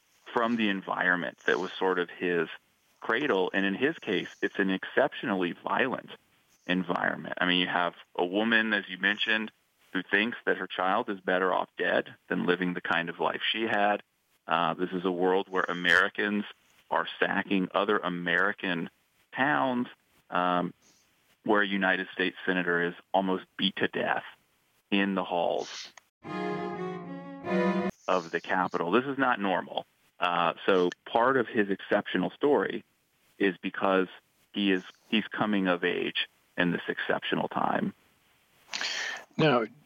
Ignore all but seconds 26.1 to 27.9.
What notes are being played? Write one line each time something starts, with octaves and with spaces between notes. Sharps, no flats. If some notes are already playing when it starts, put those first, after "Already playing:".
D#3 F#3 F4 G#4
F3 F#4
C#4
E3 F#3 G3 F4 B4 D#5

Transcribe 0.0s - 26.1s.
from the environment that was sort of his cradle. And in his case, it's an exceptionally violent environment. I mean, you have a woman, as you mentioned, who thinks that her child is better off dead than living the kind of life she had. Uh, this is a world where Americans are sacking other American towns. Um, where a United States senator is almost beat to death in the halls